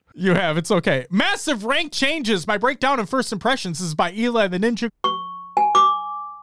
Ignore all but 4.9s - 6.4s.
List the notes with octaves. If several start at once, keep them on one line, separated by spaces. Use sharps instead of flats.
C#6
G#5
D6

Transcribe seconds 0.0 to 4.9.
You have. It's okay. Massive rank changes. My breakdown of first impressions is by Eli the Ninja.